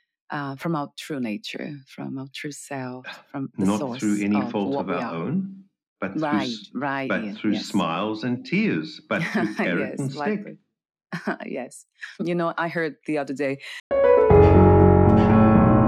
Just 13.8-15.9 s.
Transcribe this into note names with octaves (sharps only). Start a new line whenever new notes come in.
C#5
B4
A4
F#1 G#4
F#3
F#3
A2
A2
B1